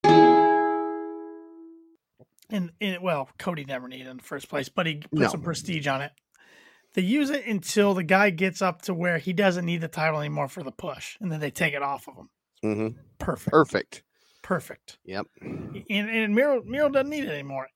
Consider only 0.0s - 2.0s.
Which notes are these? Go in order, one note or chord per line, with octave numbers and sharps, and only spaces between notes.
E4 G#4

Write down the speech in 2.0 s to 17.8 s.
and, and well, Cody never needed in the first place, but he put no. some prestige on it. They use it until the guy gets up to where he doesn't need the title anymore for the push, and then they take it off of him. Mm-hmm. Perfect. Perfect perfect. Yep. And and Miro Miro doesn't need it anymore.